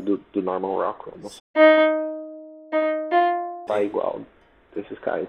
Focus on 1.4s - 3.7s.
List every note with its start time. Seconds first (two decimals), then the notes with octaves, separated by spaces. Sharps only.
1.56 D#4
2.72 D#4
3.11 F4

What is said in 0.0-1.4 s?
Do, do Norman Rockwell, não Sim.